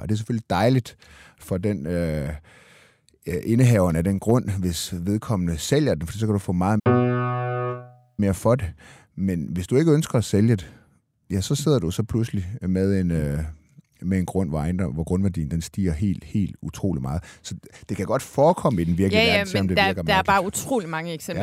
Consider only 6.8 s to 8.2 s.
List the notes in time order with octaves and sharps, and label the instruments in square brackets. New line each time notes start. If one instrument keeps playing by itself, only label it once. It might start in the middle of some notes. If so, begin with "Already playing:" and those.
[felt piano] B2